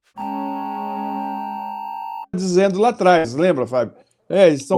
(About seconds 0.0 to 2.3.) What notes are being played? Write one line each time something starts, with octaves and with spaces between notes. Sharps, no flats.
G#3 C#4 G5 A5 A#5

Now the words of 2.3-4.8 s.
dizendo lá atrás, lembra, Fábio? É, eles estão